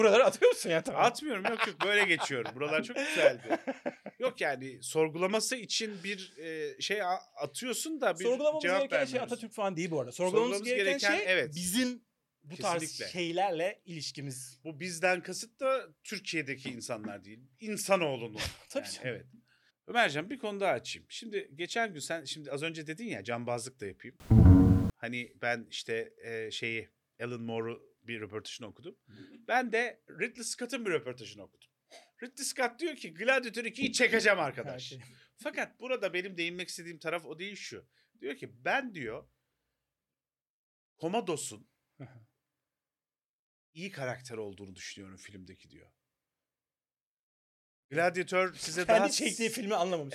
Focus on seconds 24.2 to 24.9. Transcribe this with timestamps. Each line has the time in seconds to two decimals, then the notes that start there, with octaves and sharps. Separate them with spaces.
24.31 A2
24.38 E2
24.45 F#2